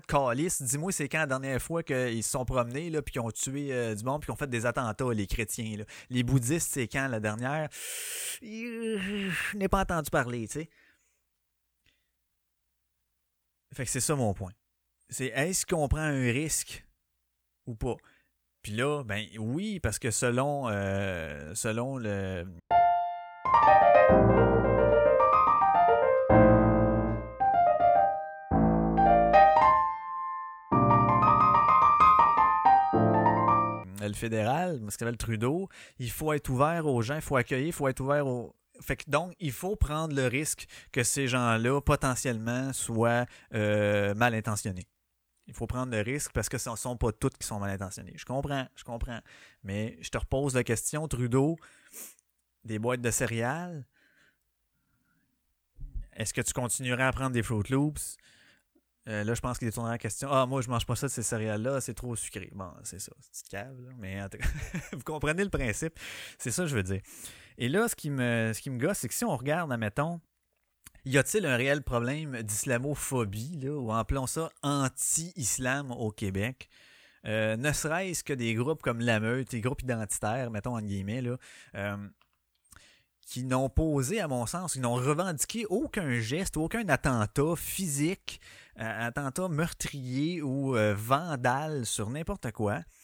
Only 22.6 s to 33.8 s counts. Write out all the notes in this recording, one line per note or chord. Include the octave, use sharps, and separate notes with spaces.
F5 A5
C6
A#5 D6
A5
D#5 G5
D5 F5
C5 D#5
A#1 A2 G3 C4
C5
A#4
A#4
C5
A#4 D5
A#4 D5
C5 D#5
A#5 D6
C6 D#6
A#5 D6
G5 A#5
F5 A5
A#4 D5
C5
A#1 A2 A3 D#4 C5 D#5
G5
F5
D#5
D5 F5
D#5 G5
A1 A2 A3
G5
D5 F5
D#5 G5
A#5
A5 C6
C2 A#2 G3 D4 A#5 D6
A#5 D6
A5 C6
D#6
A#5 D6
C6 D#6
A#5 D6
C6 D#6
A#5 D6
C6 D#6
A#5 D6
A5 C6
G5 A#5
A2 F3 A3 D4
A5
A#5
C6
A#5 D6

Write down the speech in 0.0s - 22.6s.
Calice, dis-moi, c'est quand la dernière fois qu'ils se sont promenés, là, puis qu'ils ont tué euh, du monde, puis qu'ils ont fait des attentats, les chrétiens. Là. Les bouddhistes, c'est quand la dernière? Je n'ai pas entendu parler, tu sais. Fait que c'est ça mon point. C'est est-ce qu'on prend un risque ou pas? Puis là, ben oui, parce que selon euh, selon le,